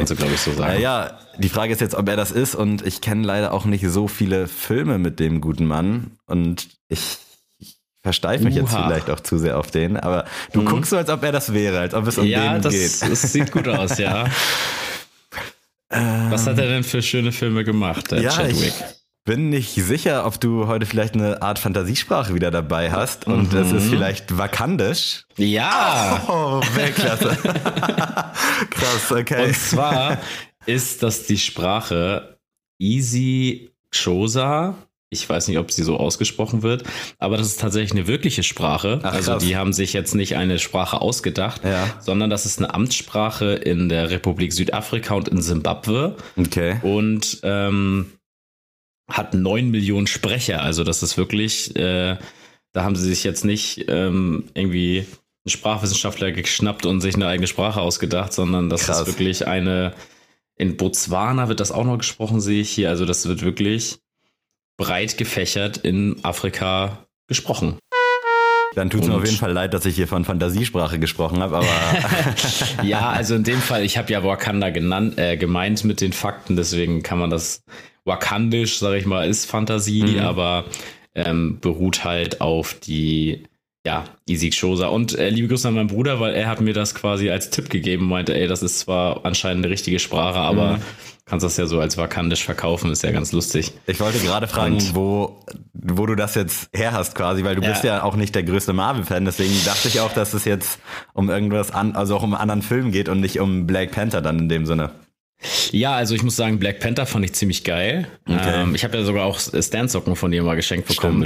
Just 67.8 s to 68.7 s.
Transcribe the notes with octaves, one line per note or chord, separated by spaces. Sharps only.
B4
A#4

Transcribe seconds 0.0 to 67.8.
kannst du glaube ich so sagen. Äh, ja, die Frage ist jetzt, ob er das ist und ich kenne leider auch nicht so viele Filme mit dem guten Mann und ich, ich versteife mich jetzt vielleicht auch zu sehr auf den, aber du Mhm. guckst so, als ob er das wäre, als ob es um ja, den das, geht. das sieht gut aus, ja. Was hat er denn für schöne Filme gemacht, der ja, Chadwick? ich bin nicht sicher, ob du heute vielleicht eine Art Fantasiesprache wieder dabei hast und es ist vielleicht vakandisch. Ja! Oh, Weltklasse. Krass, okay. Und zwar ist das die Sprache Easy Xhosa. Ich weiß nicht, ob sie so ausgesprochen wird, aber das ist tatsächlich eine wirkliche Sprache. Ach, also krass. die haben sich jetzt nicht eine Sprache ausgedacht, Ja. sondern das ist eine Amtssprache in der Republik Südafrika und in Simbabwe Okay. und ähm, hat neun Millionen Sprecher. Also das ist wirklich, äh, da haben sie sich jetzt nicht ähm, irgendwie einen Sprachwissenschaftler geschnappt und sich eine eigene Sprache ausgedacht, sondern das Krass. ist wirklich eine, in Botswana wird das auch noch gesprochen, sehe ich hier. Also das wird wirklich breit gefächert in Afrika gesprochen.